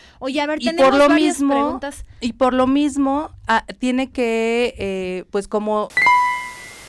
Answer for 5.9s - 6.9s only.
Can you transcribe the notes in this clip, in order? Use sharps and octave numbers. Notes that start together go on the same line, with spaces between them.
B5 B6 C7